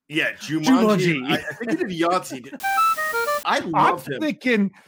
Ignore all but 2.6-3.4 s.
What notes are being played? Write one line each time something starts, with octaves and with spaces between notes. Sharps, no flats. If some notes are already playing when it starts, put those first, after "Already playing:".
G5
E6
D#5
A#4
D5